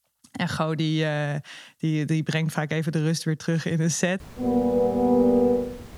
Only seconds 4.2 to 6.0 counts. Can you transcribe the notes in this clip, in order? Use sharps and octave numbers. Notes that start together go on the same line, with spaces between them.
A#2 G3 B3